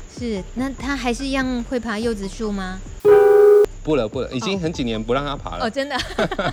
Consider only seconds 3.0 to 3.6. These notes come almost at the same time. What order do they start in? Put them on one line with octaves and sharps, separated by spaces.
G#4 B4 G4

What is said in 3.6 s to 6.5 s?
不了不了，已经很几年不让他爬了。哦，真的。